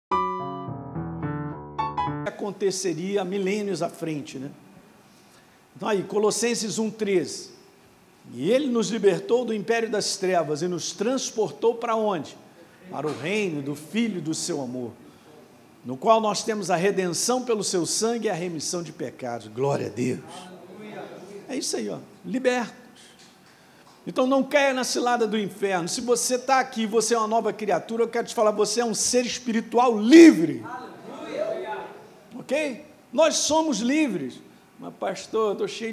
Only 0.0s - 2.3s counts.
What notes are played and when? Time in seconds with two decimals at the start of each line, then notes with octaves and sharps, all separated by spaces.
0.11 F#3 B5 D6
0.39 C#3
0.68 E1
0.95 E2
1.23 D3
1.51 D2
1.78 D2 A5 C#6
1.97 G#5 B5
2.07 D3